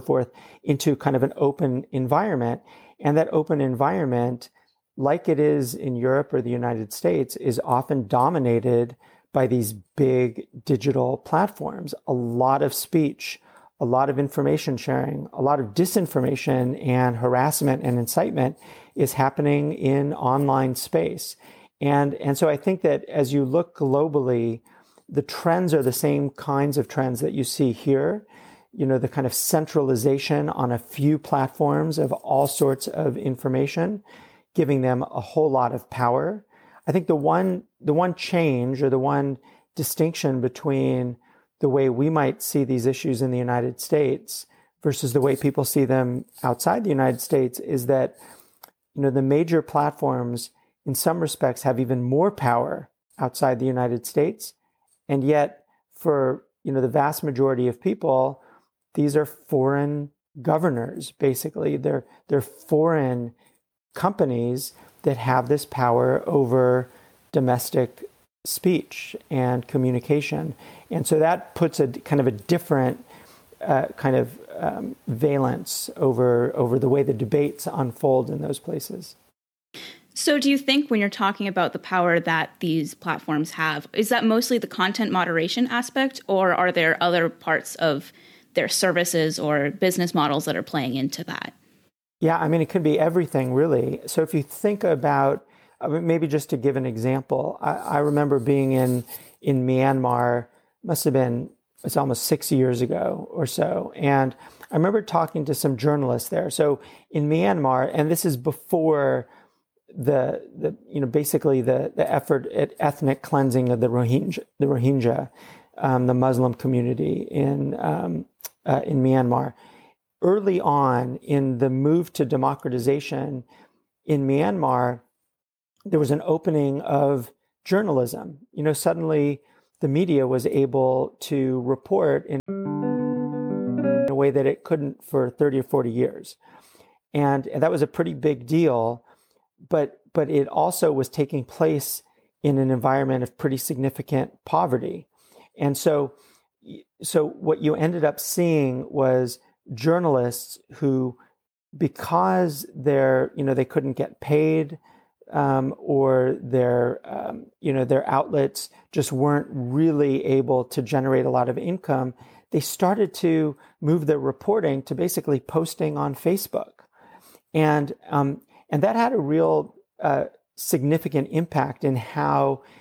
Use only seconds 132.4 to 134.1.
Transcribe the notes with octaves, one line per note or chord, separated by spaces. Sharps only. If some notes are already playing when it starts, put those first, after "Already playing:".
G3
D3
B3
D3
D3
B3
G3
B2
D4
G3 C#4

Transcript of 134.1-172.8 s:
a way that it couldn't for 30 or 40 years. And, and that was a pretty big deal. But but it also was taking place in an environment of pretty significant poverty. And so, so what you ended up seeing was journalists who, because they're, you know, they couldn't get paid, um, or their, um, you know, their outlets just weren't really able to generate a lot of income, they started to move their reporting to basically posting on Facebook, and um, and that had a real uh, significant impact in how